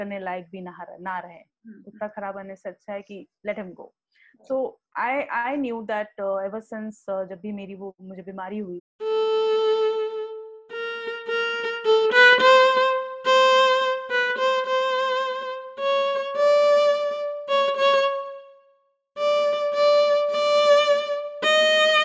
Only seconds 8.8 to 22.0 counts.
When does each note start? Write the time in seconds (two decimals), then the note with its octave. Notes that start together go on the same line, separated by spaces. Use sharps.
9.03 A4
10.72 A#4
11.28 A#4
11.85 A4
12.13 B4
12.41 C5
13.26 C5
14.11 B4
14.39 C5
14.67 C5
15.80 C#5
16.36 D5
17.49 C#5
17.77 C#5
19.18 D5
19.74 D5
20.31 D5
21.44 D#5